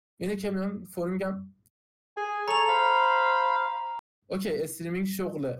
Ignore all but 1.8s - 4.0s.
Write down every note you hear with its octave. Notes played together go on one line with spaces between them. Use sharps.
G#4 G#5
A4 C#5 A#5 F7
C5 F5 B5